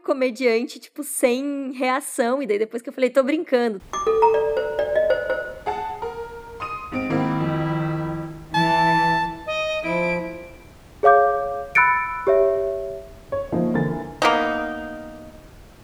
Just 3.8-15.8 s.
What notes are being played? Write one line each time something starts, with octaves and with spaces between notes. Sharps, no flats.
D6
A4
A#5
D5
C5
D5
D#5
C5
C5
G#4 F#5 A5
A#4
C6 D#6 D#7
G#2 C4 D7
G#2 D#3 A#3 C4 E4
F2
E3 A5
D#5
F3 E4 D7
G#4 C#5 F5 D6 G6
B5 E6 F#6 A6 C#7 D7
G4 C#5 E5
C#5
F3 A#3 D#4 E4
D3 E3 A#4 A6
A#3 B3 D#4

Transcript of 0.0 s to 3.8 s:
comediante, tipo, sem reação. E daí depois que eu falei, tô brincando,